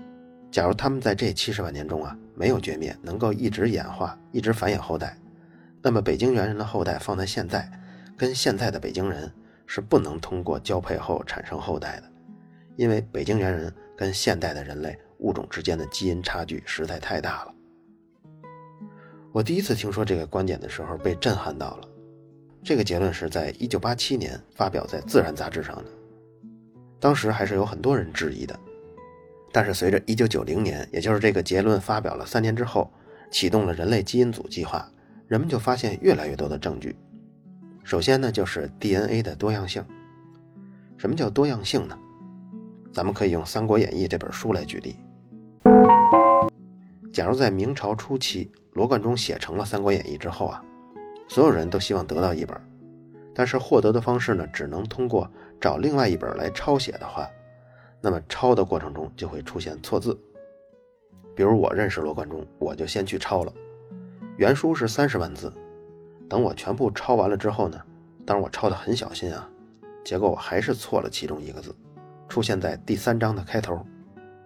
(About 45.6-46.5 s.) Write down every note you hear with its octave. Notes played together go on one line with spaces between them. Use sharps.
G#3 B3 A4 B4 F#5
A#5 C#6
E4 C#5 F5 G5 C6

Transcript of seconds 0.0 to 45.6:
假如他们在这七十万年中啊没有绝灭，能够一直演化、一直繁衍后代，那么北京猿人的后代放在现在，跟现在的北京人是不能通过交配后产生后代的，因为北京猿人跟现代的人类物种之间的基因差距实在太大了。我第一次听说这个观点的时候，被震撼到了。这个结论是在1987年发表在《自然》杂志上的，当时还是有很多人质疑的。但是随着1990年，也就是这个结论发表了三年之后，启动了人类基因组计划，人们就发现越来越多的证据。首先呢，就是 DNA 的多样性。什么叫多样性呢？咱们可以用《三国演义》这本书来举例。